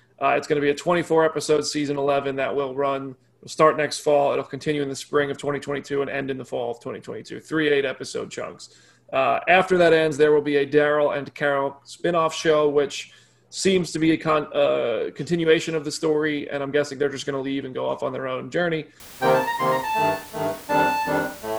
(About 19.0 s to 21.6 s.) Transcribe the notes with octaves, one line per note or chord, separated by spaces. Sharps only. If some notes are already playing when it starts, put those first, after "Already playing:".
C3 D#3 A#3 G5
A5
A#5
C3 D#3 A#3 C6
A#5
A5
G2 D#3 A3
G2 D#3 A3
F2 D#3 G3 D4 A5
F2 D#3 G3 D4
A2 A3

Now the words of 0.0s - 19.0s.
Uh, it's going to be a 24 episode season 11 that will run, will start next fall. It'll continue in the spring of 2022 and end in the fall of 2022. Three eight episode chunks. Uh, after that ends, there will be a Daryl and Carol spin off show, which seems to be a con- uh, continuation of the story. And I'm guessing they're just going to leave and go off on their own journey.